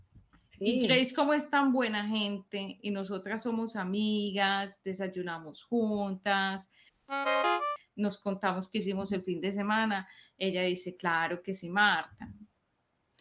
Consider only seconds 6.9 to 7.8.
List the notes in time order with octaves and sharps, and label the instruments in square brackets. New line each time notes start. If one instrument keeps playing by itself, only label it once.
[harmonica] C#4
C#4 C5 D#5
F4 G#4
D5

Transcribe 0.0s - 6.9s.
Y Grace, como es tan buena gente y nosotras somos amigas, desayunamos juntas,